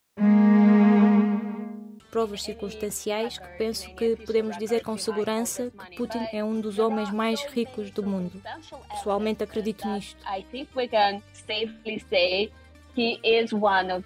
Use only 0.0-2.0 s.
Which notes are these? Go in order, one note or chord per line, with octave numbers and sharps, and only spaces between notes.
G#3 A#3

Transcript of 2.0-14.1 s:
provas circunstanciais que penso que podemos dizer com segurança que Putin é um dos homens mais ricos do mundo. Pessoalmente acredito nisto. He is one of